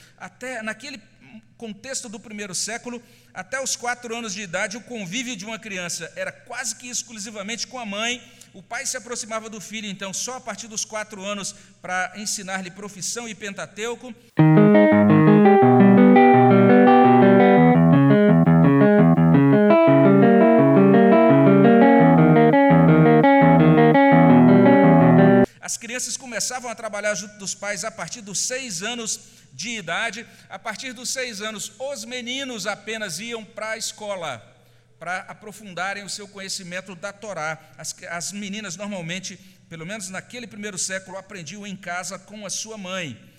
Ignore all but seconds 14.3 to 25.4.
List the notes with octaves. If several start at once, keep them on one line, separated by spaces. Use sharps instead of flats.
D#3
G#3
D#4
G#2
D#3
G#3
G4
B2
G3
B3
G4
B2
G3
B3
G4
B2
G3
B3
E2
E2
C#3
G#3
E2
E2
C#3
G#3
E2
E2
C#3
G#3
E4
C#3
G3
A#3
E4
C#3
G3
A#3
E4
C#3
G3
A#3
C#4
E2
D#3
A#3
C#4
E2
D#3
A#3
C#4
E2
D#3
A#3
C#4
E2
B2
G3
C#4
E2
B2
G3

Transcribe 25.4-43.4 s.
As crianças começavam a trabalhar junto dos pais a partir dos seis anos de idade. A partir dos seis anos, os meninos apenas iam para a escola para aprofundarem o seu conhecimento da Torá. As, as meninas, normalmente, pelo menos naquele primeiro século, aprendiam em casa com a sua mãe.